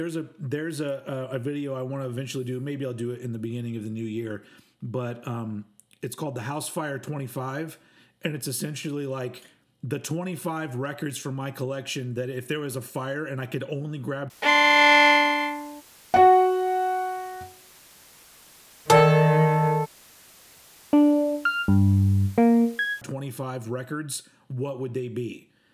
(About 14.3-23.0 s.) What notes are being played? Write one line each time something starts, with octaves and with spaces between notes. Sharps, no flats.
D4 C6
F#4 F#5
D#3 A4 A#4 D5 G5
D4
F6
G2
A#3
G#6